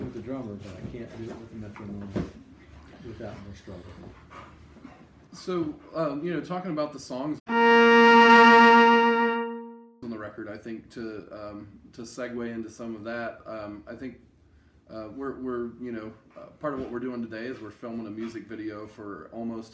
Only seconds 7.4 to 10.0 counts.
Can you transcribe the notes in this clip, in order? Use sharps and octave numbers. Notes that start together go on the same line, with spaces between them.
A#3 A#4